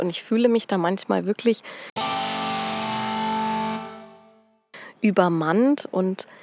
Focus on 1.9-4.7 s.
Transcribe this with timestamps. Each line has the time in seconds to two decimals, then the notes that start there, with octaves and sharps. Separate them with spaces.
1.97 A3 G4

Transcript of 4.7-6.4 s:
übermannt und